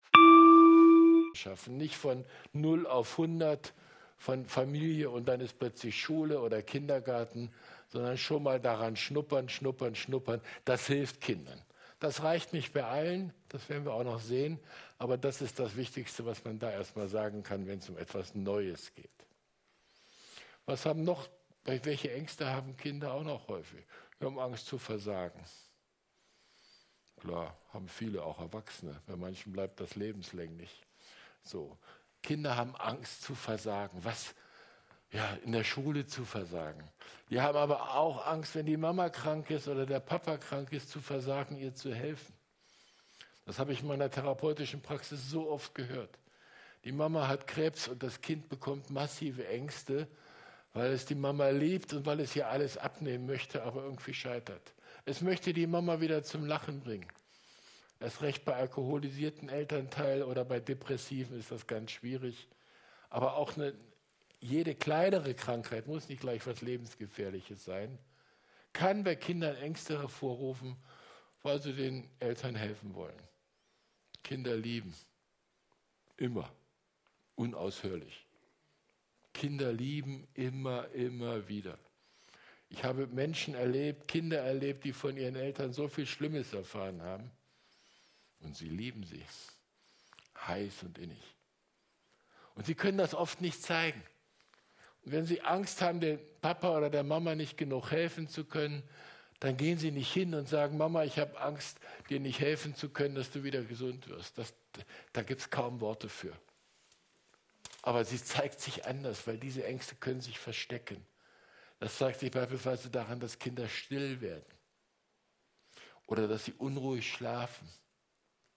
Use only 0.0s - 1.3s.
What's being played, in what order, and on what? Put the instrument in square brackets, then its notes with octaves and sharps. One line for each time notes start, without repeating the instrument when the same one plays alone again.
[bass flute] E4 [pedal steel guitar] D6